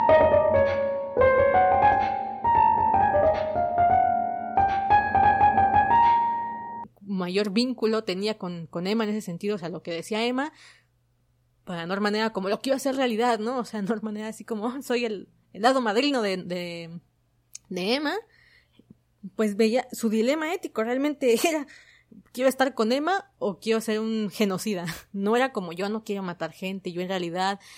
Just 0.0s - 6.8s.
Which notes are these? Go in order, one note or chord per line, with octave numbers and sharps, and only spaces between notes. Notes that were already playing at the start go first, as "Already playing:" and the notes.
Already playing: A5 A#5
D#5
D#5
D5
C#5
B4
C5
C#5
F#5
G5
G#5
G5
A#5
A5
A5
G5
G#5
D5
D#5
F5
F5
F#5
G5
G#5
G5
G#5
G#5
G5
G#5
A#5